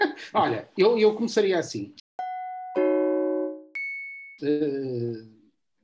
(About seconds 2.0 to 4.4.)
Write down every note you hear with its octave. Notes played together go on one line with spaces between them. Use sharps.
F#5
D#4 F#4 C#5 B5
C#7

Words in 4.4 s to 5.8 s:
eh,